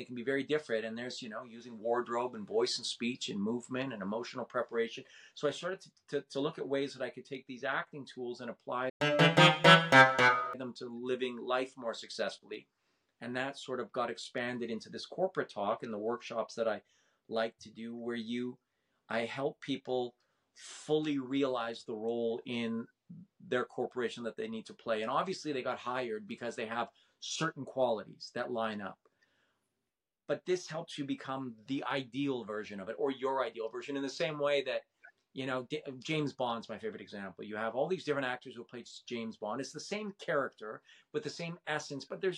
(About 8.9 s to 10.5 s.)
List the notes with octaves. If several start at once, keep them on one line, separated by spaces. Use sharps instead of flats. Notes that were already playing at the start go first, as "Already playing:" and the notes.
D3
D3 E3
D#3 F3
E3 F#3
C3
B2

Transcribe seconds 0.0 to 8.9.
they can be very different. And there's you know using wardrobe and voice and speech and movement and emotional preparation. So i started to, to, to, look at ways that i could take these acting tools and apply